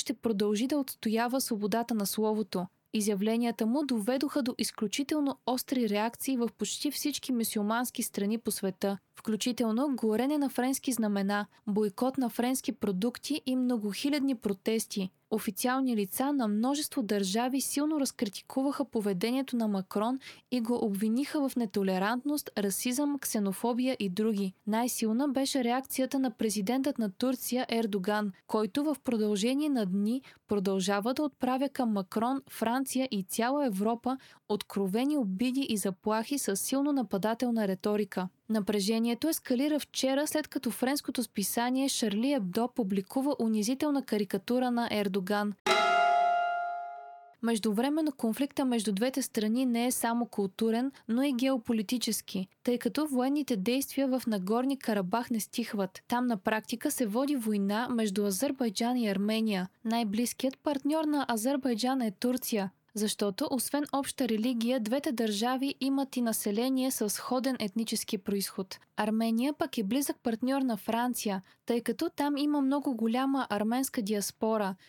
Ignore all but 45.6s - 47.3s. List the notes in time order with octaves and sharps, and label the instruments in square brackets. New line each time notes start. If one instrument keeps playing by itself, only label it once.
[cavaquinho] G#4 E5 F5